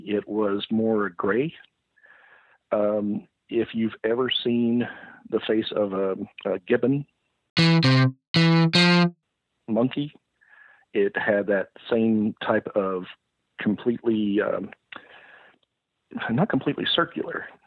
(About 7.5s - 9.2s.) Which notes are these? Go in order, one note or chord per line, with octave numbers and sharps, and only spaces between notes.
E3
C3
E3
F3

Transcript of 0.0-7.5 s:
It was more gray. Um, if you've ever seen the face of a, a gibbon